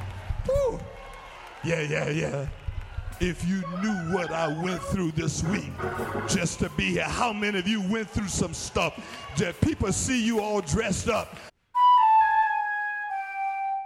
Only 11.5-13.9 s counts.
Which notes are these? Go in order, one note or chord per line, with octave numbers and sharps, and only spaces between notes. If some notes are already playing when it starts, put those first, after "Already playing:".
B5
A5
G#5
A5
G#5
G5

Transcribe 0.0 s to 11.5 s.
Woo. Yeah, yeah, yeah. If you knew what I went through this week just to be here, how many of you went through some stuff that people see you all dressed up?